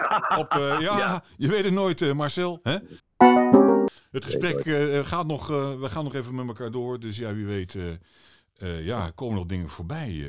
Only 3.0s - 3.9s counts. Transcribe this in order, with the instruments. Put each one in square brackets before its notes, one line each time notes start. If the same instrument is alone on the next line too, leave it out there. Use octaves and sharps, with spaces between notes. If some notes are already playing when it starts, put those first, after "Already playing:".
[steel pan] B3 F#4 F#5 A5 B5
D#5
G#3 C4 C#4 G4
A#4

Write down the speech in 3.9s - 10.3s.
Het gesprek gaat nog, we gaan nog even met elkaar door. Dus ja, wie weet, ja, komen nog dingen voorbij.